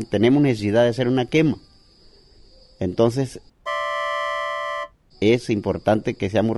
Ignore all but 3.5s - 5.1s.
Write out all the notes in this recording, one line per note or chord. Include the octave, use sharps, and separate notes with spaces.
D5 E5 C6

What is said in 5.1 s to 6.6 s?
es importante que seamos